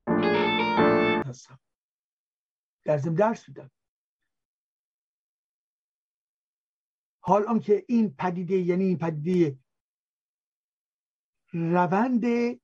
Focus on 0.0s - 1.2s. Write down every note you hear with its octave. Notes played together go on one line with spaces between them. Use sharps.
A#1 A2 F3 A3 D4
G#4
A#4
A4
A#4
A#1 A2 F3 A3 D4 A4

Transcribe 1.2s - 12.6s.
هستم. در ضمن درس بودم حال آنکه این پدیده یعنی این پدیده روند